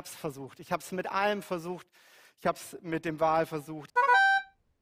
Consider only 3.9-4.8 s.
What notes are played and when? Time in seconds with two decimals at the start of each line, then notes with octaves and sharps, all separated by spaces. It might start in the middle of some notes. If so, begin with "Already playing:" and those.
3.96 B4
4.02 C#5
4.08 B4
4.13 G5